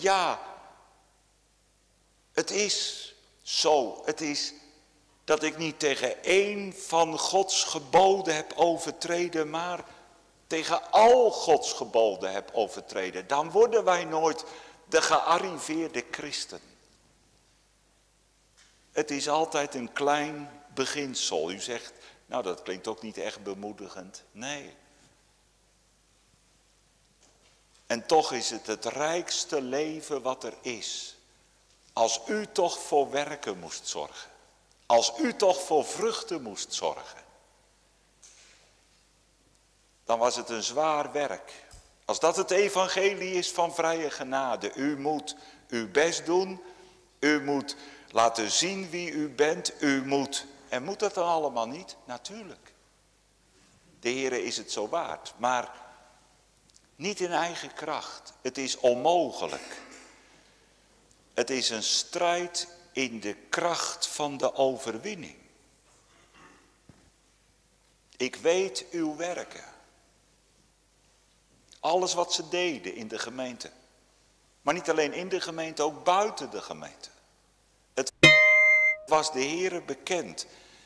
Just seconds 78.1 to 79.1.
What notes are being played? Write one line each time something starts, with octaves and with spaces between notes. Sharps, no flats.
D#5 C6 C7